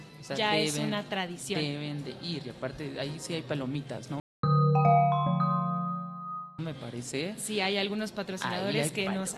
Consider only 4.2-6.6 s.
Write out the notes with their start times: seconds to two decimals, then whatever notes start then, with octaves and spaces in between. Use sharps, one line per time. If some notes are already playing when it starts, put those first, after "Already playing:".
4.43 D3 D#6
4.75 G5
4.85 D3 F5
5.12 C6
5.26 F3
5.40 D#6